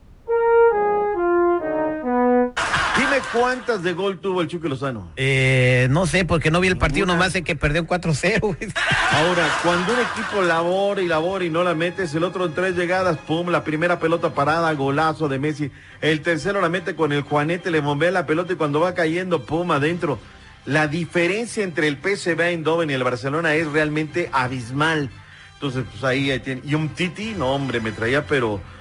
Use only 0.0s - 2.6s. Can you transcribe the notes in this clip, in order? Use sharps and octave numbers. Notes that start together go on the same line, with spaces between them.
A#4
B1 A#2 F3 G#3 G#4
F4
D#2 D3 F#3 D#4
B3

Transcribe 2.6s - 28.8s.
Dime cuántas de gol tuvo el Chucky Lozano. Eh, no sé, porque no vi el partido, Ninguna. nomás sé que perdió 4-0. güey. Ahora, cuando un equipo labora y labora y no la metes, el otro en tres llegadas, pum, la primera pelota parada, golazo de Messi. El tercero la mete con el Juanete, le bombea la pelota y cuando va cayendo, pum, adentro. La diferencia entre el PSV Eindhoven y el Barcelona es realmente abismal. Entonces, pues ahí, ahí tiene. Y un Titi, no, hombre, me traía, pero